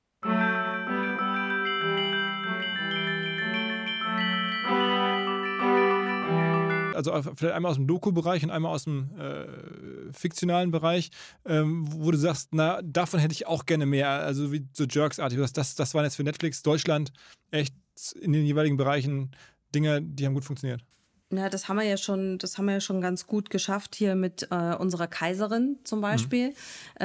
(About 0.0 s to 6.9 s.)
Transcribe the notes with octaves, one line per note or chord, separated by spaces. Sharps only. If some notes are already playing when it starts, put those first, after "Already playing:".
F#3 A3 E6
G6 D7
E6
G6 D7
G3 B3 E6
G6 D7
G3 B3 E6
G6 D7
G6
C7 F#7
E3 G3 G6
C7 F#7
G6
C7
F#7
F#3 A3 G6
C7 F#7
E3 G3 A6
D7 G7
A6
D7 G7
F#3 A3 A6
D7 G7
A6
D7 G7
F#3 A3 E6
B6 F#7
E6
B6 F#7
G3 B3 E6
B6 F#7
E6
B6 F#7
D6
A6 D7
G3 B3 D6
A6 D7
D6
A6 D7
E3 G3 D6
A6 D7
D6
F#6 C7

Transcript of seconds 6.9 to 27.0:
Also vielleicht einmal aus dem Doku-Bereich und einmal aus dem äh, fiktionalen Bereich, ähm, wo du sagst, na, davon hätte ich auch gerne mehr. Also wie so Jerks-artig. Das, das waren jetzt für Netflix Deutschland echt in den jeweiligen Bereichen Dinge, die haben gut funktioniert. Ja, das haben wir ja schon, das haben wir ja schon ganz gut geschafft hier mit äh, unserer Kaiserin zum Beispiel, mhm.